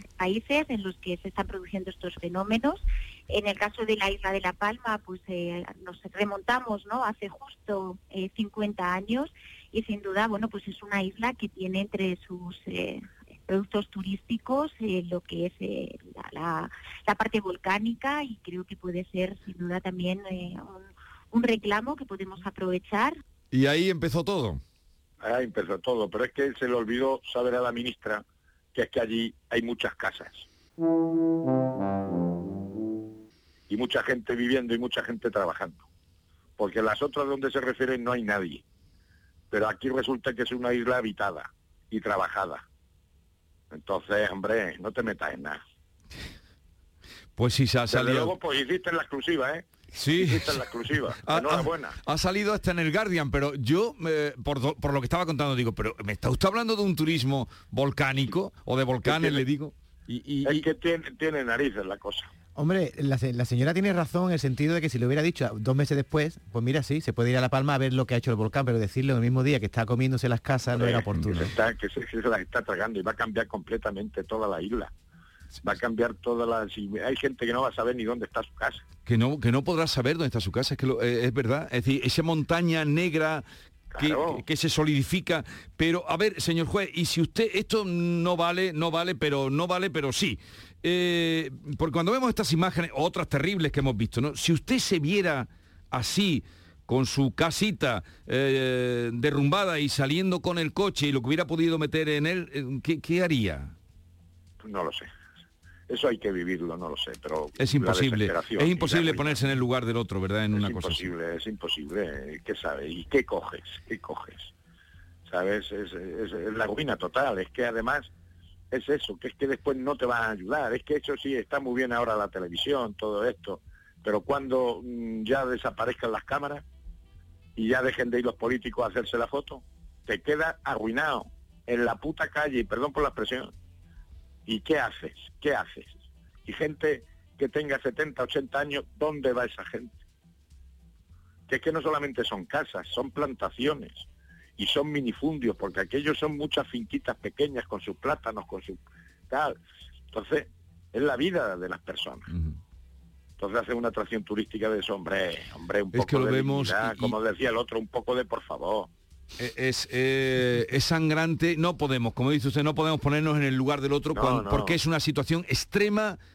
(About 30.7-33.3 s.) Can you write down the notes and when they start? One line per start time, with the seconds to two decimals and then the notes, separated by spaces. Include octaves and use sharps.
30.79 E3
31.12 E3
31.44 C3
31.77 G2
32.08 F2
32.42 G2
32.73 A2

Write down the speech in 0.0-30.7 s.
países en los que se están produciendo estos fenómenos. En el caso de la isla de La Palma, pues eh, nos remontamos, ¿no? Hace justo eh, 50 años y sin duda, bueno, pues es una isla que tiene entre sus eh, productos turísticos eh, lo que es eh, la, la- la parte volcánica y creo que puede ser sin duda también eh, un, un reclamo que podemos aprovechar Y ahí empezó todo. Ah, empezó todo, pero es que se le olvidó saber a la ministra que es que allí hay muchas casas